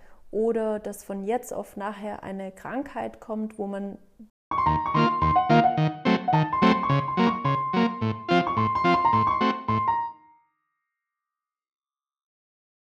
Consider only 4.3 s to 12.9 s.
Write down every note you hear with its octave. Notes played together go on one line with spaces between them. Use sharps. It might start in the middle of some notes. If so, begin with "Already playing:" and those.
C#6
C6
D#2 A#5
C#6
D#3 A#3 F4 C6
D#2 C6
F#5
D#3 A#3 F4 F5
F#5
D#3
F#3 A3 C4
F#5
D#3 A5
C6
F#3 A3 C4
C6
C#6
C#3 C6
C6
F#3 A#3
C#6
C#3 C6
F#3 A#3
A2
F3 C4 F4
C#6
A2 C6
C6
F3 C4 F4
C6
A#5
A2 C6
C#6
C6
A3 C4 F#4
A2 C6
A#5